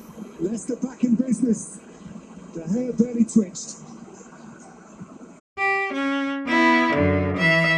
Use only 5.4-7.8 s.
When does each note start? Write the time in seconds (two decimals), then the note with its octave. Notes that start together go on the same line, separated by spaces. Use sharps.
5.59 G4
5.93 C#4
6.47 B3 E4
6.93 F#2 D3
7.37 E3 E5